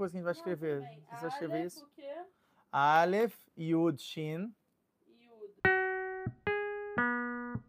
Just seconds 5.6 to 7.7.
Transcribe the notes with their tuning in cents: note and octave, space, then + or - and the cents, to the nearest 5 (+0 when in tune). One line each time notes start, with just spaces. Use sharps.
F#4 +30
G#4 -15
B3 -35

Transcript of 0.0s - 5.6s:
coisa que a gente vai escrever. Você vai escrever Aleph, isso? Aleph, Yud, Shin. Yud.